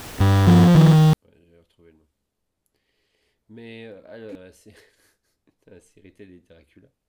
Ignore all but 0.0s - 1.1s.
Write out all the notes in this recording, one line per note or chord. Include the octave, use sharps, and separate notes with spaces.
G2
F3
D#3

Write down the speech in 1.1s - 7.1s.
Ouais, j'ai retrouvé le nom. Mais, alors, c'est la série télé Dracula.